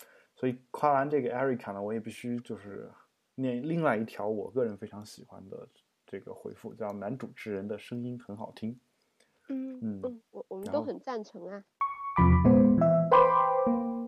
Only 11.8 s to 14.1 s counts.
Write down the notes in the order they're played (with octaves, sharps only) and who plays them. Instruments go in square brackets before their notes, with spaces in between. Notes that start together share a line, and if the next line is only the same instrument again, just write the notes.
[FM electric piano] C#6
E2 C3 F3 B5 D6
A#2 G#3 B3 C5
E3 E5
B4 C5 G5 B5 C6 D6
A#3